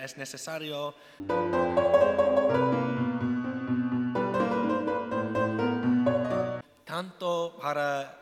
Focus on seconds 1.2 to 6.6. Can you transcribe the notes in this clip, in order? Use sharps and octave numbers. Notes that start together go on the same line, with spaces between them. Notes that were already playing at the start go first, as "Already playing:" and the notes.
Already playing: G2
F3 B4
F2 C5
F2 C#5
C#5
G#3 C5
C#5
C4
C#5
C3 A#4
B4
A#3
B2
B2
C4
B2
B2
G3 B4
C5
A#3
B4
G#2
C5
A#3 B4
A2 C5
A2 C5
B3 A#4
B2
B2 C#5
D#5
F#3 D5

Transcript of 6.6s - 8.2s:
tanto para